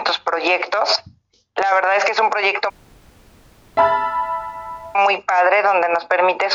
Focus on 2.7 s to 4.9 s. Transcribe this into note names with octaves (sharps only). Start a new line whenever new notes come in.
E5 A5 B5 F6 A6